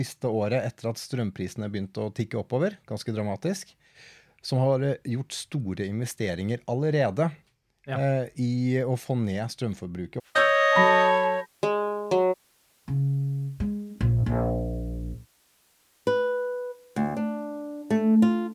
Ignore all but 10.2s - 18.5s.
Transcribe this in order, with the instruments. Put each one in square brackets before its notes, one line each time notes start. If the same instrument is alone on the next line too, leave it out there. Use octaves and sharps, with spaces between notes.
[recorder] C#5 [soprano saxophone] D#5 [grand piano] E6 G6
[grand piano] F#3 B5 A#6 [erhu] A4
[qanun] G#3
F#3
[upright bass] C#3
G#3
A#1
A#1
[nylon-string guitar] B4
D2
D4
A3
F4